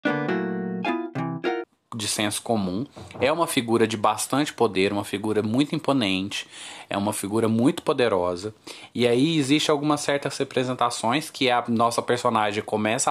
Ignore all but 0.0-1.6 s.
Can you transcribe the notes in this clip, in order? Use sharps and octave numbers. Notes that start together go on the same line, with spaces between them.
D3 A#3 B3 D4
A#2 F#3 A3 A#3 E4 F#4
B3 E4 F4 F5 G#5
C3 E3
E4 F4 A#4 F#5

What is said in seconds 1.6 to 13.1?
de senso comum. É uma figura de bastante poder, uma figura muito imponente, é uma figura muito poderosa. E aí existe algumas certas representações que a nossa personagem começa